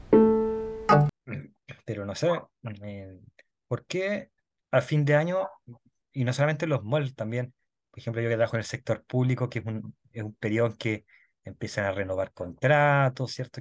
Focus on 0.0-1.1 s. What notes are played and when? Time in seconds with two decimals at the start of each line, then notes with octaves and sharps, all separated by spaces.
0.13 A3
0.89 D3 F#4 G#4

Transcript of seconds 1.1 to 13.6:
pero no sé, eh, ¿por qué a fin de año, y no solamente en los malls también, por ejemplo, yo que trabajo en el sector público, que es un, es un periodo en que empiezan a renovar contratos, ¿cierto?